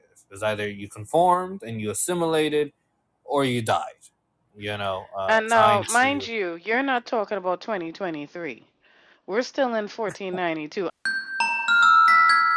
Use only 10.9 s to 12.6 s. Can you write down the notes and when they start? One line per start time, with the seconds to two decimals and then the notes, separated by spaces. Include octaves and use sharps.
11.05 G6
11.40 A#5
11.68 F6
11.83 E6
12.08 B6
12.29 G#6